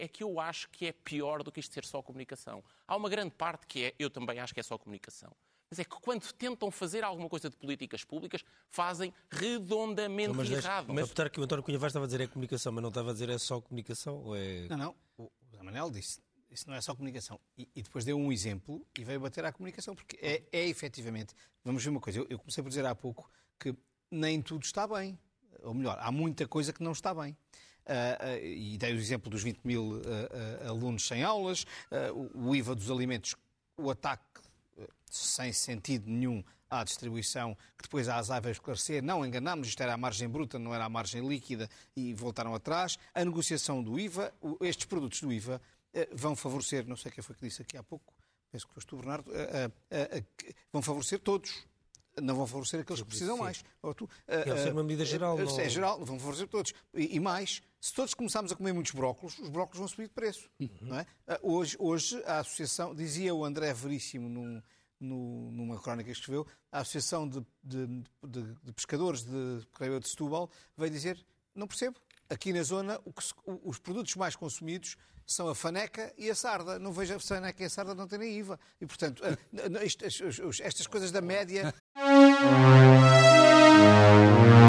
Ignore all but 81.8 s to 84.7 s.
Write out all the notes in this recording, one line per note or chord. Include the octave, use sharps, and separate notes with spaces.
C#4
C3
E5
D#4
G#2
A#2